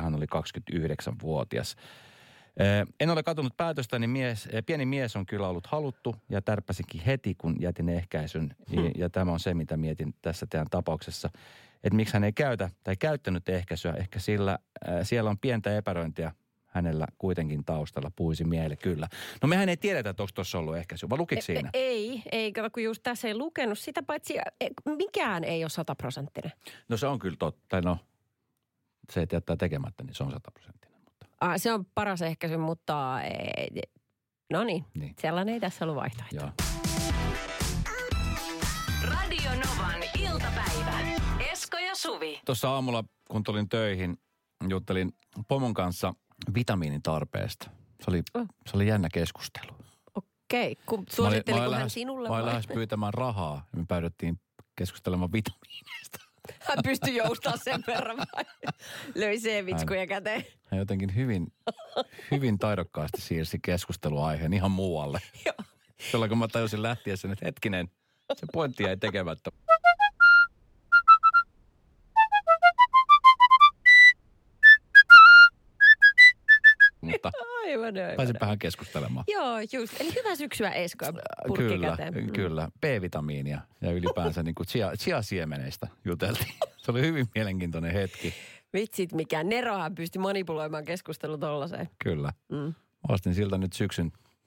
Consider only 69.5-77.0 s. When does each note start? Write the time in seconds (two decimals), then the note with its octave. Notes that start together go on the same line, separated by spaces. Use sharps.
69.69 E5
69.84 F5
70.00 G#5
70.21 F6
70.92 F6
71.08 E6
71.24 E6
71.34 F6
72.16 A5
72.32 G#5
72.47 E5
72.63 F5
72.79 B5
72.94 C6
73.09 D6
73.25 C6
73.40 B5
73.50 C6
73.60 D6
73.86 B6
74.64 A6
74.95 G#6
75.10 F6
75.18 E6
75.26 F6
75.81 G#6
75.87 A6
76.02 G#6
76.18 B6
76.49 A6
76.64 A6
76.80 G#6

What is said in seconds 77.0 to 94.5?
mutta Aivan, aivan. pääsin vähän keskustelemaan. Joo, just. Eli hyvää syksyä Esko purkki Kyllä, käteen. Mm. kyllä. B-vitamiinia ja ylipäänsä niin kuin chia, chia-siemeneistä juteltiin. Se oli hyvin mielenkiintoinen hetki, Vitsit, mikä Nerohan pystyi manipuloimaan keskustelun tollaiseen. kyllä. Mm. Ostin siltä nyt syksyn